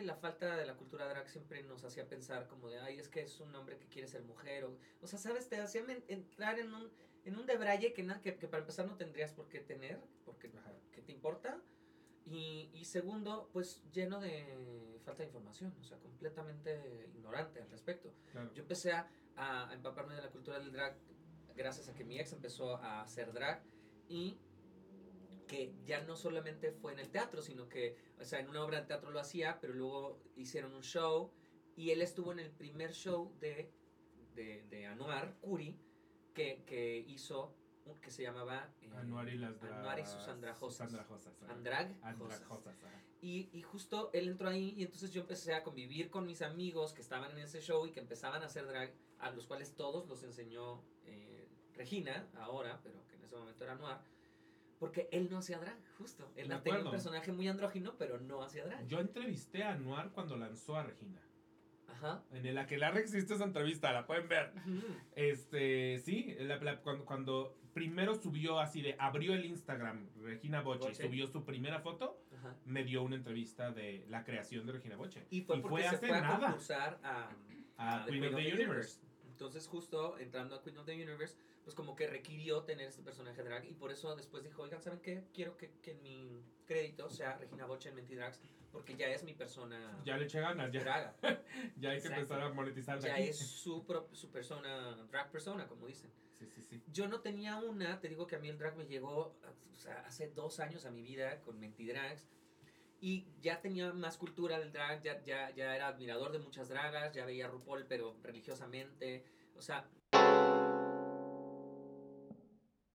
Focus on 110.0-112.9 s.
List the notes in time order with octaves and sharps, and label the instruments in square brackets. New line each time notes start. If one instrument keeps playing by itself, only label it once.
[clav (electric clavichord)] C#3 G#3 C4 F#4 A4 B4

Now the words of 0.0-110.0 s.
la falta de la cultura drag siempre nos hacía pensar como de, ay, es que es un hombre que quiere ser mujer. O, o sea, ¿sabes? Te hacía men- entrar en un, en un debraye que, na- que, que para empezar no tendrías por qué tener, porque. ¿qué te importa? Y, y segundo, pues lleno de falta de información, o sea, completamente ignorante al respecto. Claro. Yo empecé a, a empaparme de la cultura del drag gracias a que mi ex empezó a hacer drag y que ya no solamente fue en el teatro, sino que, o sea, en una obra de teatro lo hacía, pero luego hicieron un show y él estuvo en el primer show de, de, de Anuar Curi que, que hizo, que se llamaba... eh, Anuar y las Anuar y sus andrajosas. andrajosas. Andrag. Andrajosas. Y, y justo él entró ahí y entonces yo empecé a convivir con mis amigos que estaban en ese show y que empezaban a hacer drag, a los cuales todos los enseñó eh, Regina, ahora, pero que en ese momento era Noir, porque él no hacía drag, justo. Él tenía un personaje muy andrógino, pero no hacía drag. Yo entrevisté a Noir cuando lanzó a Regina. Ajá. En el Aquelarre existe esa entrevista, la pueden ver. Este, sí, la- la- cuando, cuando primero subió así de, abrió el Instagram Regina Boche, y Boche. subió su primera foto, Ajá. me dio una entrevista de la creación de Regina Boche. Y fue Y porque fue se hace fue a nada. concursar a, A Queen of the Universe. Entonces, justo entrando a Queen of the Universe, pues como que requirió tener este personaje drag y por eso después dijo, oigan, ¿saben qué? Quiero que, que mi crédito sea Regina Boche en Mentidrags porque ya es mi persona Ya le eché ganas, ya, draga. ya hay que Exacto. empezar a monetizar Ya aquí. es su, pro- su persona, drag persona, como dicen. Sí, sí, sí. Yo no tenía una, te digo que a mí el drag me llegó o sea, hace dos años a mi vida con Mentidrags. Y ya tenía más cultura del drag, ya, ya, ya era admirador de muchas dragas, ya veía RuPaul, pero religiosamente. O sea,